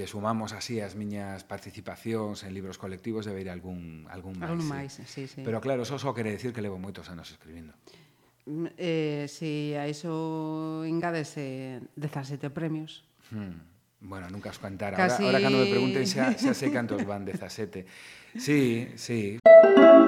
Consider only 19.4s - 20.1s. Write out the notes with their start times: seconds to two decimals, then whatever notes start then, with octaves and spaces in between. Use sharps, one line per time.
19.46 E5
19.63 G4
19.77 C#4
19.82 E4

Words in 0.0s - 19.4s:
lle sumamos así as miñas participacións en libros colectivos debe ir algún, algún máis. Algún máis, sí, sí. sí. Pero claro, eso só quere decir que levo moitos anos escribindo. Mm, eh, si a iso engádese 17 premios. Hmm. Bueno, nunca os contara. Casi... Ahora, ahora cando me pregunten xa, xa sei cantos van 17. Sí, sí.